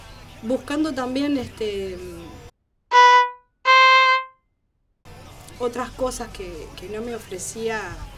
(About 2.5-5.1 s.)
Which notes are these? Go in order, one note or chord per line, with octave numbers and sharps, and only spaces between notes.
B4
C5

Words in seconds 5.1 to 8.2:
otras cosas que, que no me ofrecía,